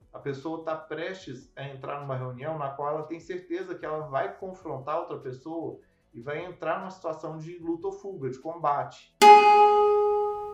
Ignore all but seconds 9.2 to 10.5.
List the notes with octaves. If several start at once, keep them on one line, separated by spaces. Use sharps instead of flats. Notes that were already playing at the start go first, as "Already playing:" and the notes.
G#4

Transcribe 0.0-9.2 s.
A pessoa está prestes a entrar numa reunião na qual ela tem certeza que ela vai confrontar outra pessoa e vai entrar numa situação de luta ou fuga, de combate.